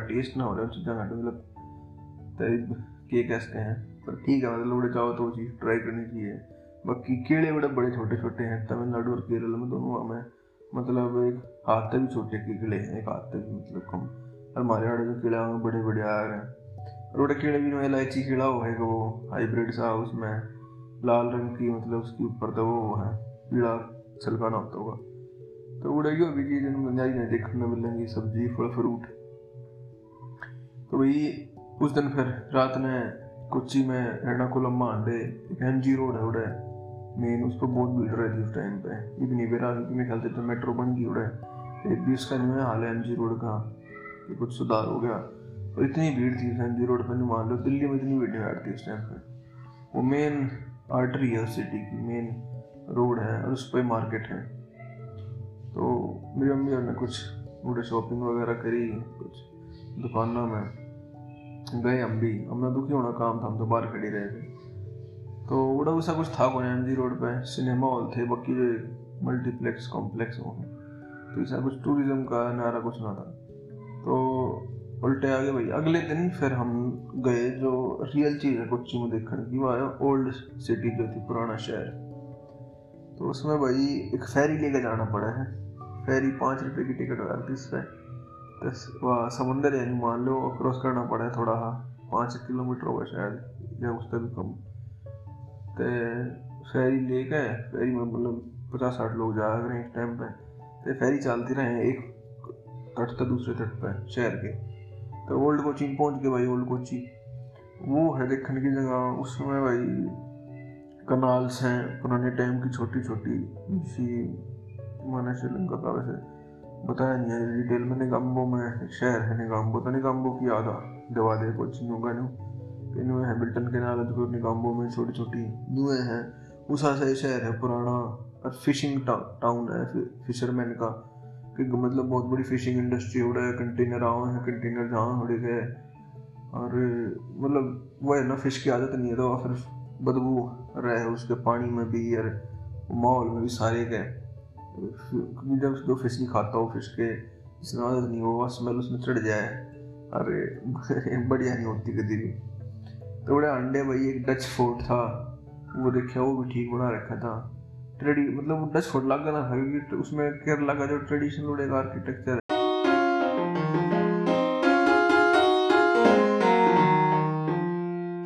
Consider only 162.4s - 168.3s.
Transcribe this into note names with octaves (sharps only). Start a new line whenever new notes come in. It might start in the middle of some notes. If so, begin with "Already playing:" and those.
D#4 F#4
C#4 F4
C4 D#4
F3
D#3
F3
F3 G#3
C4 D#4
C#4 F4
F4 G#4
F4 G#4
D#4 F#4
F4 G#4
A#3
G#3 C4
F#3 A#3
F3
D#3 F#3
D#3
F3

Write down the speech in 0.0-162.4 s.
टेस्ट ना हो रहा है चीज़ा मतलब तो के कहते हैं। पर ठीक है मतलब उड़े जाओ तो चीज़ ट्राई करनी चाहिए। बाकी कीड़े बड़े बड़े छोटे छोटे हैं, तमिलनाडु और केरल में दोनों में। मतलब एक हाथ तक छोटे कीड़े हैं, एक हाथ तक मतलब कम। और हमारे आड़े जो कीड़े हैं बड़े बड़े आ रहे हैं। और बड़े कीड़े भी इलायची कीड़ा हो है वो हाइब्रिड सा उसमें लाल रंग की मतलब उसके ऊपर तो वो है पीड़ा छलकाना होता होगा। तो उड़ेगी भी चीज़ नहीं देखने मिलेंगी, सब्ज़ी, फल फ्रूट तो भाई, उस दिन फिर रात ने कोची में एर्नाकुलम में आंडे एक एम जी रोड है उड़े। मेन उस पर बहुत भीड़ रहती है उस टाइम पे। इतनी बेरा मेरे ख्याल से तो मेट्रो बन गई एक भी उसका नहीं हाल है एम जी रोड का। कि कुछ सुधार हो गया। और इतनी भीड़ थी उस एम जी रोड पर मान लो, दिल्ली में इतनी भीड़ नहीं बैठती उस टाइम पे। वो मेन आर्टरी है सिटी की मेन रोड है और उस पर मार्केट है। तो मेरी मम्मी ने कुछ उड़े शॉपिंग वगैरह करी, कुछ दुकानों में। गए हम भी। हमने दुखी होना काम था, हम तो बाहर खड़ी रहे थे तो बड़ा वैसा कुछ था कौन एम जी रोड पे, सिनेमा हॉल थे, बाकी जो मल्टीप्लेक्स कॉम्प्लेक्स हो। तो ऐसा कुछ टूरिज़्म का नारा कुछ ना था। तो उल्टे आगे भाई, अगले दिन फिर हम गए जो रियल चीज़ है कोच्चि में देखने की, वो आया ओल्ड सिटी जो थी, पुराना शहर। तो उसमें भाई एक फेरी लेके जाना पड़ा है। फेरी पाँच रुपए की टिकट हो थी इस पर तो वह समुंदर यानी मान लो क्रॉस करना पड़ा है थोड़ा पाँच किलोमीटर होगा शायद, या उससे भी कम। तो फेरी ले गए फेरी में मतलब पचास साठ लोग जा रहे हैं इस टाइम पे। तो फेरी चलती रहे एक तट से दूसरे तट पे, शहर के। तो ओल्ड कोचिंग पहुँच गए भाई, ओल्ड कोची वो है देखने की जगह। उसमें भाई कनाल्स हैं, पुराने टाइम की छोटी छोटी सी। माना श्रीलंका का वैसे बताया नहीं है डिटेल में निगम्बो में शहर है निगम्बो। तो निगम्बो की याद आ, दवा दे कुछ नुगा नु इनमें हैमिल्टन के नाल जो निगम्बो में छोटी छोटी नुए हैं। उस ऐसा शहर है, पुराना और फिशिंग टाउन है फिशरमैन का। कि मतलब बहुत बड़ी फिशिंग इंडस्ट्री हो रहा है कंटेनर आओ हैं कंटेनर जहाँ उड़ गए। और मतलब वो है ना फ़िश की आदत नहीं है तो फिर बदबू रहे उसके, पानी में भी और माहौल में भी सारे गए। जब जो फ़िश नहीं खाता हो फ़िश के, जिसमें आदत नहीं हो वह स्मेल उसमें चढ़ जाए। अरे, बढ़िया नहीं होती कभी भी। तो बड़े अंडे भाई, एक डच फोर्ट था। वो देखा वो भी ठीक बना रखा था। ट्रेडी मतलब डच फोर्ट लग ना था क्योंकि उसमें केरला का जो ट्रेडिशनल एक आर्किटेक्चर